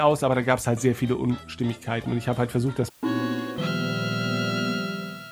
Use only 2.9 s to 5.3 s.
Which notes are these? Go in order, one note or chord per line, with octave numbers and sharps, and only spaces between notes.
A#2 B3 C4 D#4 E4 F#4 C5 C#5
D#3 F3 G3 E5 F6 G7